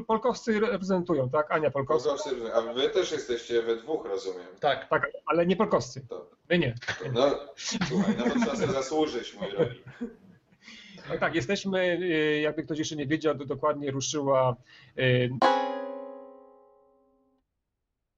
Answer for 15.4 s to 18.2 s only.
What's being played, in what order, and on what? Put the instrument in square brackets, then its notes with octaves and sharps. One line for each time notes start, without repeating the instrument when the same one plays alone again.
[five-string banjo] C4 C#4 G#4 B4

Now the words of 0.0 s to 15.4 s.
Polkowscy reprezentują, tak? Ania Polkowska. Polkowcy, a wy też jesteście we dwóch, rozumiem. Tak. Tak, ale nie Polkowscy. To, My nie. to, no, słuchaj, na to trzeba sobie zasłużyć, mój drogi. Tak, tak, jesteśmy, y, jakby ktoś jeszcze nie wiedział, to dokładnie ruszyła y,